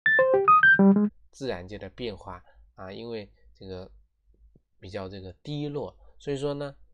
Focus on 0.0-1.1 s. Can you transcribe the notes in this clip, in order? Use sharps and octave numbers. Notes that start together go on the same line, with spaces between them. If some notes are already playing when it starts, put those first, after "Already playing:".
A6
C5
G4
D#6
G6
G3
G#3